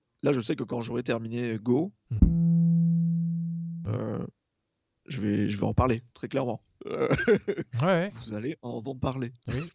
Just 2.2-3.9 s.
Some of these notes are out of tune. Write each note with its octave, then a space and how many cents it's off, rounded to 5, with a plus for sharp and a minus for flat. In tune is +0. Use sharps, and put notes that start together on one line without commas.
E3 +30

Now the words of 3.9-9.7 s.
euh, je vais, je vais en parler très clairement. Euh, Ouais, vous allez en entendre parler Oui.